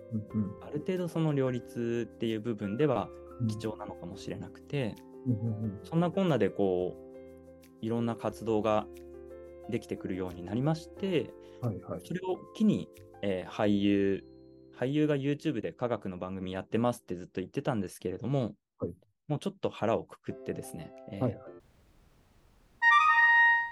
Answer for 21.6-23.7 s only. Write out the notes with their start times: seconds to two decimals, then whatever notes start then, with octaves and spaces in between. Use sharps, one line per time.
22.82 A#5
22.91 D6
23.00 D#6
23.09 A#5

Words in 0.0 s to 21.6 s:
うんうん。ある程度その両立っていう部分ではうん貴重なのかもしれなくて、うんうん。そんなこんなでこう、いろんな活動ができてくるようになりまして、はいはい。それを機に、えー俳優、俳優が YouTube で科学の番組やってますってずっと言ってたんですけれども、はい もうちょっと腹をくくってですね、えーはい